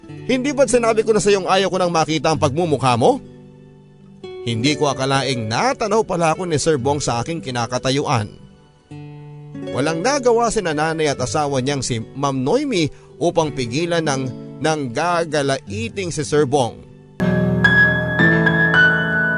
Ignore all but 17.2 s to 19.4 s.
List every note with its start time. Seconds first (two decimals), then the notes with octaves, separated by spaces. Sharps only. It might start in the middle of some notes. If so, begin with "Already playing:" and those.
Already playing: E2 B2 F#3 G#6
17.64 G#6
18.19 A2 E3 A3 A6
18.46 G#6
18.74 F#6